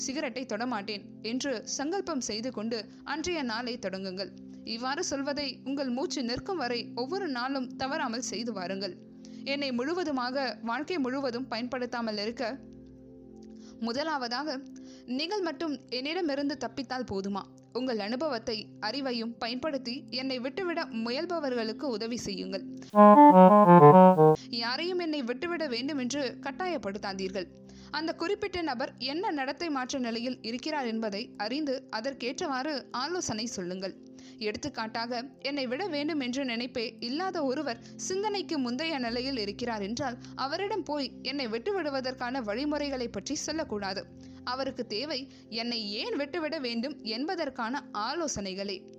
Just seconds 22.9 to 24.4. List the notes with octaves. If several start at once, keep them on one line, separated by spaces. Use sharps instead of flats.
G#3
D4
F#3
G#3
F3
D3
F#3
D#3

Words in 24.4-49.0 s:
யாரையும் என்னை விட்டுவிட வேண்டும் என்று கட்டாயப்படுத்தாதீர்கள். அந்த குறிப்பிட்ட நபர் என்ன நடத்தை மாற்ற நிலையில் இருக்கிறார் என்பதை அறிந்து அதற்கேற்றவாறு ஆலோசனை சொல்லுங்கள். எடுத்துக்காட்டாக என்னை விட வேண்டும் என்ற நினைப்பே இல்லாத ஒருவர் சிந்தனைக்கு முந்தைய நிலையில் இருக்கிறார் என்றால் அவரிடம் போய் என்னை விட்டுவிடுவதற்கான வழிமுறைகளை பற்றி சொல்லக்கூடாது. அவருக்கு தேவை என்னை ஏன் விட்டுவிட வேண்டும் என்பதற்கான ஆலோசனைகளே.